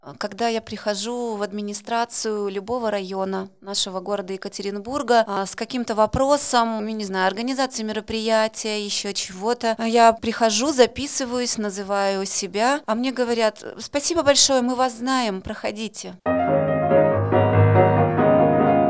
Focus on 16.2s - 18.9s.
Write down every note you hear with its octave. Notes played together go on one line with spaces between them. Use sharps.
F2 D#5
F5
D#3 G#3 C#4
D#5
F2 D#5
F4
D#3 G#3 C#4
D#4
G#1
G#2 F#3 B3
G#1
G#2 F#3 B3
D#2 F4
C#3 G#3 B3 D#4
D#2 F4
D#4
C#3 G#3 B3
F4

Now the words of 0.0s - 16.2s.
когда я прихожу в администрацию любого района нашего города Екатеринбурга а, с каким-то вопросом, ну, не знаю, организации мероприятия, еще чего-то, я прихожу, записываюсь, называю себя, а мне говорят, спасибо большое, мы вас знаем, проходите.